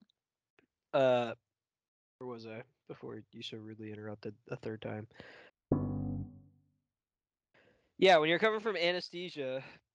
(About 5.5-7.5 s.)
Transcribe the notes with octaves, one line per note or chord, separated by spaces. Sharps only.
G1 G2 D3 B3 C#4